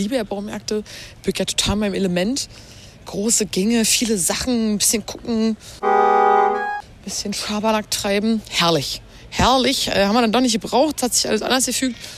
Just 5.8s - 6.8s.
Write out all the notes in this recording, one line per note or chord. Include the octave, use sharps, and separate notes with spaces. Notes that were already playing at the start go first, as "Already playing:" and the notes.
G#3 B3 G4
G#5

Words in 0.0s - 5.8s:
liebe ja Baumärkte, bin ja total meinem Element. Große Gänge, viele Sachen, ein bisschen gucken, ein